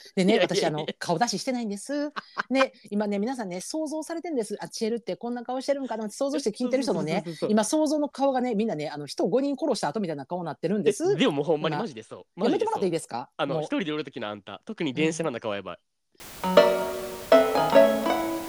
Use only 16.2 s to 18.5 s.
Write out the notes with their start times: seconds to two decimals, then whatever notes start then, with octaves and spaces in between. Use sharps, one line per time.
16.44 F#3
16.57 A#3 F#4 A#4 D5 E5
17.32 C4 A4 B4 E5
17.55 D#3 G#5
17.72 A3 C#4 C#5 E5
18.06 E4 F#5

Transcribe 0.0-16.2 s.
でね私あの顔出ししてないんです。ね今ね皆さんね想像されてるんです。あチエルってこんな顔してるんかな？って想像して聞いてる人のね今想像の顔がねみんなねあの人を5人殺した後みたいな顔になってるんです。えでももうほんまに今。マジでそう。やめてもらっていいですか？あの一人でおる時のあんた。特に電車の中はやばい、